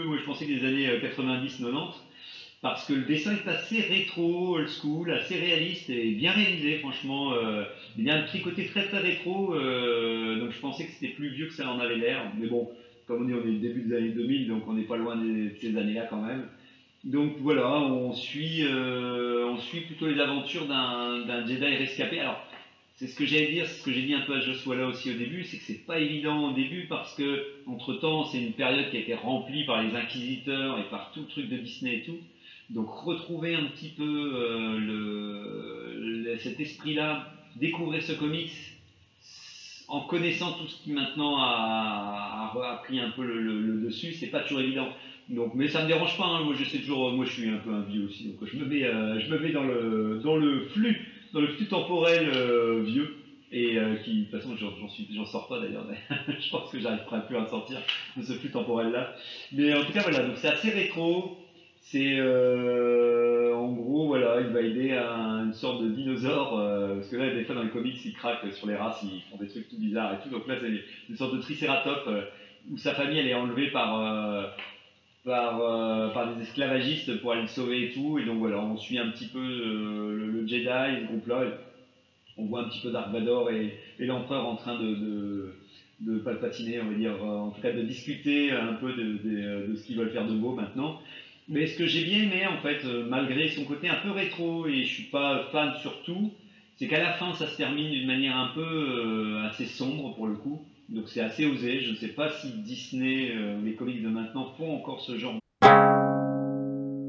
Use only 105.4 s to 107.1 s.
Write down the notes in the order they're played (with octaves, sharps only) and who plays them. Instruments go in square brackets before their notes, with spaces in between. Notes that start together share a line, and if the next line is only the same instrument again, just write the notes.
[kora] C#3 G#3 C4 C#4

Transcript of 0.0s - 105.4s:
Moi, je pensais que des années euh, 90-90. Parce que le dessin est assez rétro, old school, assez réaliste et bien réalisé, franchement. euh, il y a un petit côté très très rétro. euh, donc je pensais que c'était plus vieux que ça en avait l'air. Mais bon, comme on dit, on est au début des années 2000, donc on n'est pas loin de ces années-là quand même. Donc voilà, on suit, euh, on suit plutôt les aventures d'un Jedi rescapé. Alors, c'est ce que j'allais dire, ce que j'ai dit un peu à Joshua là aussi au début, c'est que c'est pas évident au début parce que entre temps c'est une période qui a été remplie par les inquisiteurs et par tout le truc de Disney et tout. Donc retrouver un petit peu euh, le- cet esprit-là, découvrir ce comics en connaissant tout ce qui maintenant a, a- pris un peu le, dessus, c'est pas toujours évident. Donc, mais ça me dérange pas. hein, moi, je sais toujours. Moi, je suis un peu un vieux aussi, donc je me mets, euh, je me mets dans le dans le flux, dans le flux temporel euh, vieux et euh, qui, de toute façon, j'en j'en sors pas d'ailleurs. je pense que j'arriverai plus à sortir de ce flux temporel là. Mais en tout cas, voilà. Donc, c'est assez rétro. C'est euh, en gros, voilà, il va aider à une sorte de dinosaure, euh, parce que là, des fois dans les comics, ils craquent sur les races, ils font des trucs tout bizarres et tout. Donc là, c'est une sorte de tricératops euh, où sa famille elle est enlevée par par, par des esclavagistes pour aller le sauver et tout. Et donc voilà, on suit un petit peu le, Jedi, ce groupe-là. On voit un petit peu Dark Vador et, l'empereur en train de, de, de palpatiner, on va dire, en tout cas de discuter un peu de, de, de ce qu'ils veulent faire de beau maintenant. Mais ce que j'ai bien aimé, en fait, euh, malgré son côté un peu rétro, et je suis pas fan surtout, c'est qu'à la fin, ça se termine d'une manière un peu euh, assez sombre pour le coup. Donc c'est assez osé. Je ne sais pas si Disney, euh, les comics de maintenant, font encore ce genre